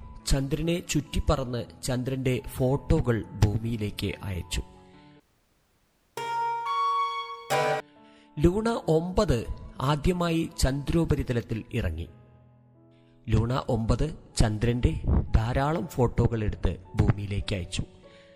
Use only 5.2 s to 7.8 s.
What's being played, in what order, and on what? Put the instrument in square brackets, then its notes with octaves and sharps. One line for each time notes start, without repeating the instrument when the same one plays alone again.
[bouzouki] A#4
[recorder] C#6
[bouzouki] D3 D#3 B3 [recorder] G5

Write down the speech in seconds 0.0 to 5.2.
ചന്ദ്രനെ ചുറ്റിപ്പറന്ന് ചന്ദ്രന്റെ ഫോട്ടോകൾ ഭൂമിയിലേക്ക് അയച്ചു.